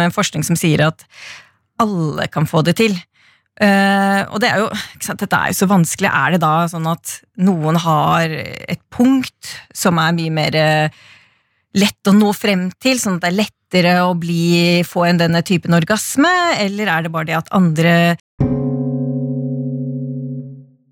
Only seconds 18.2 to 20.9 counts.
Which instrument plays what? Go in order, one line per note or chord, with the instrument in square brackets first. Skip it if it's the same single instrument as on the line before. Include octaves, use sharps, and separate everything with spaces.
[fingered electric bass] C#3 B3 C4